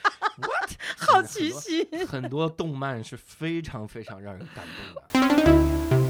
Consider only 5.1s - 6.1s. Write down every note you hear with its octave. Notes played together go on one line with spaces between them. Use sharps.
C4
C#4
D4
D#4
D2 E4
C3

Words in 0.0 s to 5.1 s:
what 好奇心。很多动漫是非常非常让人感动的。